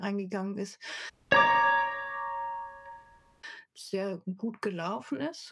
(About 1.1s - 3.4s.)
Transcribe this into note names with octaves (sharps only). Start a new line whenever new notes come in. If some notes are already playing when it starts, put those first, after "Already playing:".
C#5 A#5 D6